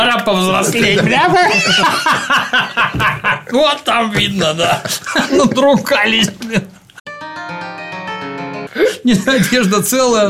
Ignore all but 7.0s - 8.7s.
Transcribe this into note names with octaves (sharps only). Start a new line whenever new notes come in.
D5
D#4
F4
F3
G4
D#5
F#3
A4
C#3
F3
G#3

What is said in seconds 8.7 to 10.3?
Не одежда целая,